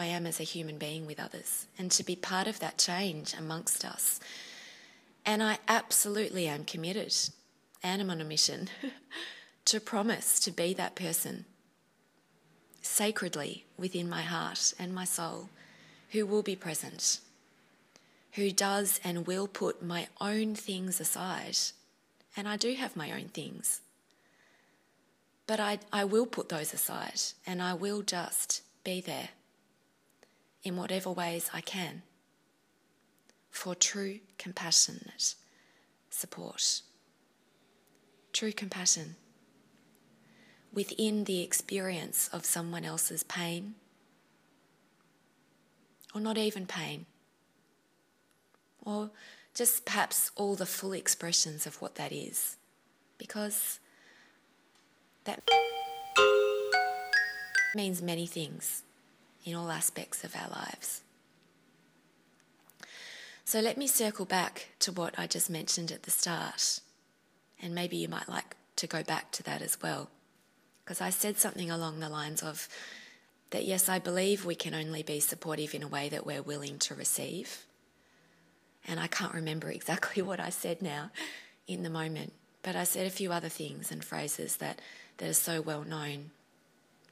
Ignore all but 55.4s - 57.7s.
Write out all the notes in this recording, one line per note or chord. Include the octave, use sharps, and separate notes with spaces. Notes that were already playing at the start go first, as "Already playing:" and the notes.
A#4 G5
G#4 C5 C6 D#6 F6 E7
F#5 F#6
G#6 A#6
G6 B6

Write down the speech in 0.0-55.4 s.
am as a human being with others, and to be part of that change amongst us. And I absolutely am committed and I'm on a mission to promise to be that person sacredly within my heart and my soul who will be present, who does and will put my own things aside. And I do have my own things. But I, I will put those aside and I will just be there in whatever ways I can for true compassionate support. True compassion within the experience of someone else's pain, or not even pain, or just perhaps all the full expressions of what that is, because that